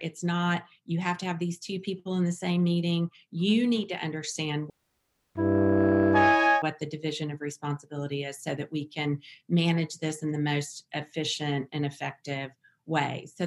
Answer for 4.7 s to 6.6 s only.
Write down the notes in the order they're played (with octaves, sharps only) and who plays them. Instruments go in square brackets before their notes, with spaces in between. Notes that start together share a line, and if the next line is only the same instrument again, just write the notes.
[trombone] G2 [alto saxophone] E4
[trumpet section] C#5 D#5 G#5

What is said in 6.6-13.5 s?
what the division of responsibility is so that we can manage this in the most efficient and effective way. So